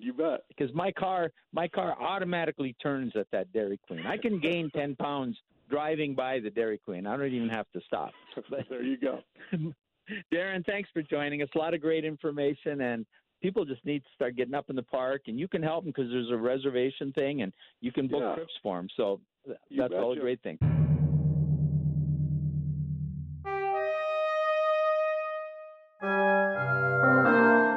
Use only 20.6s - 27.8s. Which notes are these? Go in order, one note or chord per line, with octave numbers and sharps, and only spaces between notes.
E2 D3 D#3 F#3
G4
D#5
G3 G#5
G2 C3 F5
C4
E3 A#3 D4 C5